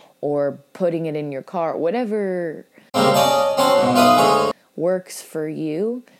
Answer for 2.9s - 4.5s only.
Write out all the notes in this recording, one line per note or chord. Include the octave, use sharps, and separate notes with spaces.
C#3 G3 G#3 A#3 C4
C#4 D5 D#5 A5
C4 C#4 F#4 A5 C6
G#2 B2
B1 F4 B4 E5 D#6
D2 G#3 G#4 C#5